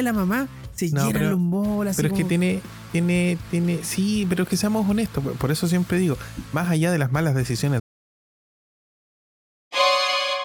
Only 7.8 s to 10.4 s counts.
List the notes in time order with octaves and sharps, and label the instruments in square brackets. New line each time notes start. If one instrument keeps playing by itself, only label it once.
[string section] C#5 D5 F#5 C6 D#6 G#6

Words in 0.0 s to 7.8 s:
de la mamá, se no, llenan pero, los molas. Pero es como... que tiene, tiene, tiene, sí, pero es que seamos honestos. Por eso siempre digo, más allá de las malas decisiones